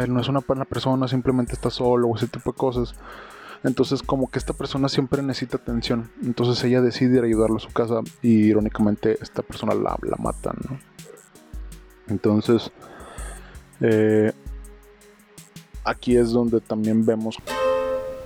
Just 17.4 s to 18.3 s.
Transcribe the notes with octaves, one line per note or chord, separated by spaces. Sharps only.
C4 A4 C5 D#5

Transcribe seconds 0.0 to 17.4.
él no es una buena persona, simplemente está solo o ese tipo de cosas. Entonces como que esta persona siempre necesita atención. Entonces ella decide ir a ayudarlo a su casa y irónicamente esta persona la, la mata, ¿no? Entonces, eh, aquí es donde también vemos